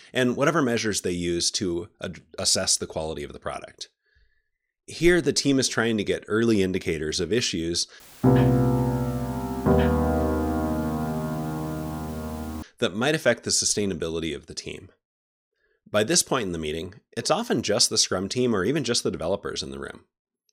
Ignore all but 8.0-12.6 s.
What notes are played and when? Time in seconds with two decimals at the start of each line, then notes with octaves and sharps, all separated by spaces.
8.23 C2 A#2 G3 B3
9.66 D#2 D#3 G3 B3